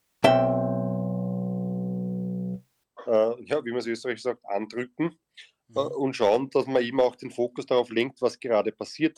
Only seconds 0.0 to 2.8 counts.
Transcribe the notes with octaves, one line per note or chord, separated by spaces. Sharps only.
B1 C4 E5 G5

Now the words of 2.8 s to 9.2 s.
äh, ja, wie man es österreichisch sagt, andrücken mhm. äh, und schauen, dass man eben auch den Fokus darauf lenkt, was gerade passiert.